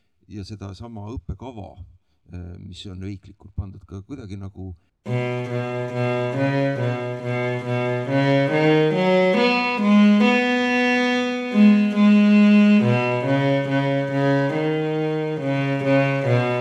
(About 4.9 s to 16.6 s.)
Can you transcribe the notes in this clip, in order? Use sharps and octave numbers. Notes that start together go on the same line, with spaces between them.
B2
B2
B2
C#3
B2
B2
B2
C#3
D#3
F#3
B3
G#3
B3
G#3
G#3
B2
C#3
C#3
C#3
D#3
C#3
C#3
B2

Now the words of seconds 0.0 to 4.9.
ja sedasama õppekava mis on riiklikult pandud ka kuidagi nagu